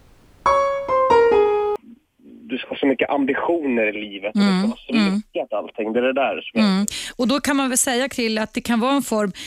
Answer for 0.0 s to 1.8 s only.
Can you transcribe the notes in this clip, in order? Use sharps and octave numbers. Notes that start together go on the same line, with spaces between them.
C#5 C#6
C5 C6
A#4 A#5
G#4 G#5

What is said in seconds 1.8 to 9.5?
du ska ha så mycket ambitioner i livet och mm. det ska vara så mm. lyckat allting. Det är det där som mm. Och då kan man väl säga Krill att det kan vara en form,